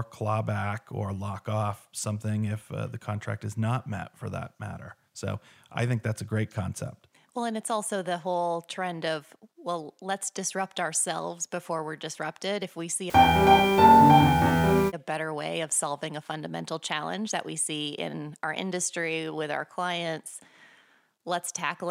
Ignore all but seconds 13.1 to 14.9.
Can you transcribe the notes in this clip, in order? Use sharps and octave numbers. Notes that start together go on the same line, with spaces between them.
E2 G5
G3
G5
G3
F#1 A5
D3
G5
E2
E2
G3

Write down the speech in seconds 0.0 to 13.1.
claw back or lock off something if uh, the contract is not met for that matter. So I think that's a great concept. Well, and it's also the whole trend of, well, let's disrupt ourselves before we're disrupted. If we see